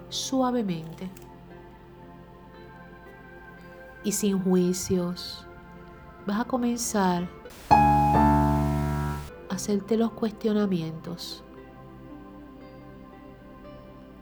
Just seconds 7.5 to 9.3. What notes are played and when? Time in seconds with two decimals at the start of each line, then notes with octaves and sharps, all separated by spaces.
7.71 D2 G#5
8.14 D2 A5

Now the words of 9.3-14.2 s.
a hacerte los cuestionamientos.